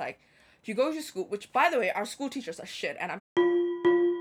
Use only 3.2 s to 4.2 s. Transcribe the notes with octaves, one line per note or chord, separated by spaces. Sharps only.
F4
F4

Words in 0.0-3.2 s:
like you go to school which by the way our school teachers are shit and i'm